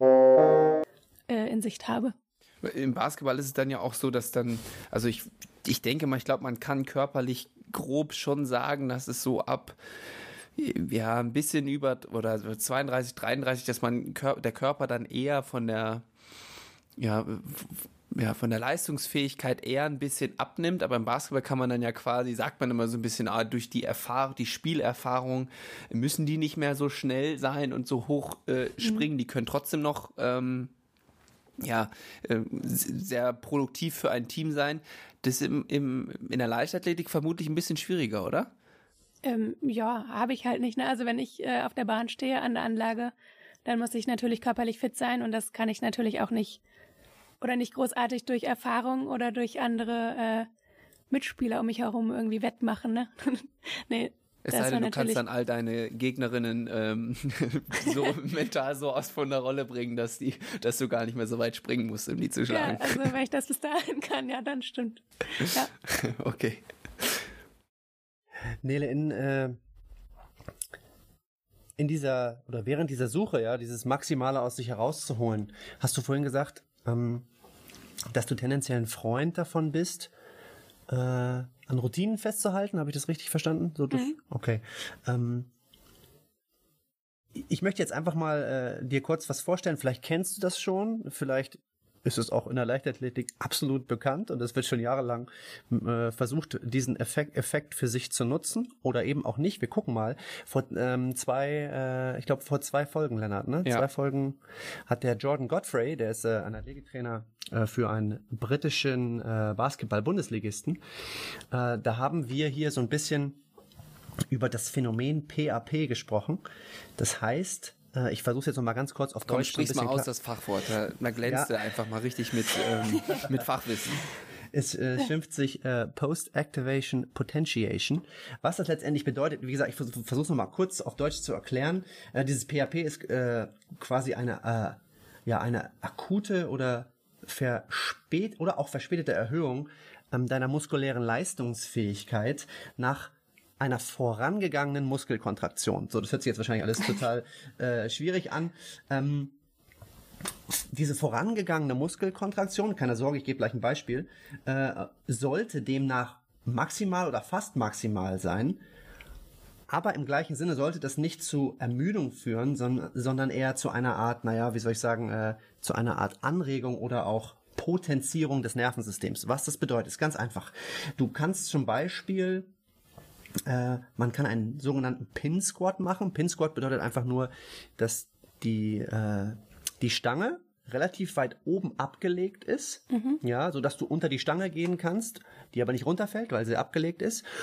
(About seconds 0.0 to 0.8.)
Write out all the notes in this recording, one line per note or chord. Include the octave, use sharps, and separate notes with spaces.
C3
D#3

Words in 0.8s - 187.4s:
äh, in Sicht habe. Im Basketball ist es dann ja auch so, dass dann, also ich, ich denke mal, ich glaube, man kann körperlich grob schon sagen, dass es so ab ja, ein bisschen über oder 32, 33, dass man der Körper dann eher von der ja, ja, von der Leistungsfähigkeit eher ein bisschen abnimmt, aber im Basketball kann man dann ja quasi, sagt man immer so ein bisschen, ah, durch die Erfahrung, die Spielerfahrung müssen die nicht mehr so schnell sein und so hoch äh, springen, mhm. die können trotzdem noch ähm, ja, äh, sehr produktiv für ein Team sein. Das ist im, im, in der Leichtathletik vermutlich ein bisschen schwieriger, oder? Ähm, ja, habe ich halt nicht. Ne? Also wenn ich äh, auf der Bahn stehe an der Anlage, dann muss ich natürlich körperlich fit sein und das kann ich natürlich auch nicht oder nicht großartig durch Erfahrung oder durch andere äh, Mitspieler um mich herum irgendwie wettmachen. Ne? nee, es sei denn, du kannst dann all deine Gegnerinnen ähm, so mental so aus von der Rolle bringen, dass die, dass du gar nicht mehr so weit springen musst, um die zu schlagen. Ja, also wenn ich das bis dahin kann, ja, dann stimmt. Ja. okay. Nele, in, äh, in dieser oder während dieser Suche, ja, dieses Maximale aus sich herauszuholen, hast du vorhin gesagt, ähm, dass du tendenziell ein Freund davon bist, äh, an Routinen festzuhalten. Habe ich das richtig verstanden? So, das, mhm. Okay. Ähm, ich möchte jetzt einfach mal äh, dir kurz was vorstellen. Vielleicht kennst du das schon. Vielleicht ist es auch in der Leichtathletik absolut bekannt und es wird schon jahrelang äh, versucht, diesen Effekt, Effekt für sich zu nutzen oder eben auch nicht. Wir gucken mal. Vor ähm, zwei, äh, ich glaube vor zwei Folgen, Lennart, ne? Ja. Zwei Folgen hat der Jordan Godfrey, der ist äh, ein Athletiktrainer äh, für einen britischen äh, Basketball-Bundesligisten. Äh, da haben wir hier so ein bisschen über das Phänomen PAP gesprochen. Das heißt, äh, ich versuche jetzt noch mal ganz kurz auf Komm, Deutsch. Komm, sprich's mal aus, das Fachwort. Da, glänzt ja. einfach mal richtig mit, ähm, mit Fachwissen. Es äh, schimpft sich äh, Post-Activation Potentiation. Was das letztendlich bedeutet, wie gesagt, ich versuche es nochmal kurz auf Deutsch zu erklären. Äh, dieses PHP ist äh, quasi eine, äh, ja, eine akute oder verspät oder auch verspätete Erhöhung ähm, deiner muskulären Leistungsfähigkeit nach einer vorangegangenen Muskelkontraktion. So, das hört sich jetzt wahrscheinlich alles total äh, schwierig an. Ähm, diese vorangegangene Muskelkontraktion, keine Sorge, ich gebe gleich ein Beispiel, äh, sollte demnach maximal oder fast maximal sein. Aber im gleichen Sinne sollte das nicht zu Ermüdung führen, sondern, sondern eher zu einer Art, naja, wie soll ich sagen, äh, zu einer Art Anregung oder auch Potenzierung des Nervensystems. Was das bedeutet, ist ganz einfach. Du kannst zum Beispiel äh, man kann einen sogenannten Pin Squat machen. Pin Squat bedeutet einfach nur, dass die, äh, die Stange relativ weit oben abgelegt ist, Mhm. ja, so dass du unter die Stange gehen kannst, die aber nicht runterfällt, weil sie abgelegt ist